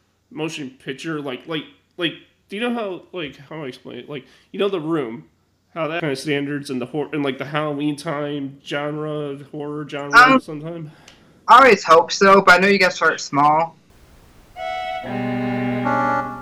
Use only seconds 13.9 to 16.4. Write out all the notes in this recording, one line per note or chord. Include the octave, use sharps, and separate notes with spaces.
E5 F#5
B2 G3 G#3
C#4 D4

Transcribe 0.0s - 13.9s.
motion picture? Like like like do you know how like how do i explain it? Like you know the room how that kind of standards in the horror in like the halloween time genre horror genre Um, sometime? I always hope so, but I know you guys start small.